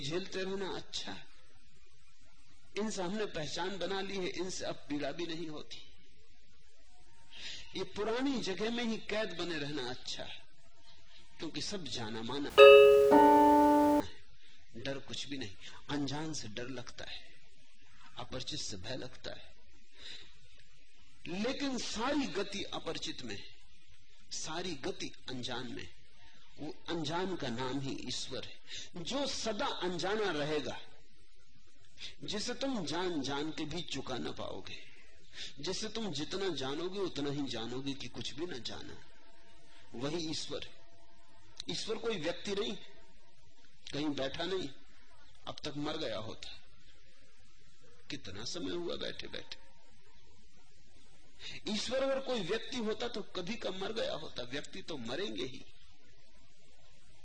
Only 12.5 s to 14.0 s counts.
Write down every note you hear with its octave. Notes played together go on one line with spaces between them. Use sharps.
G#4 C#5 E7
D4 A#4 F#5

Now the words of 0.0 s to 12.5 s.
झेलते रहना अच्छा है। इनसे हमने पहचान बना ली है, इनसे अब पीड़ा भी नहीं होती। ये पुरानी जगह में ही कैद बने रहना अच्छा है, क्योंकि सब जाना माना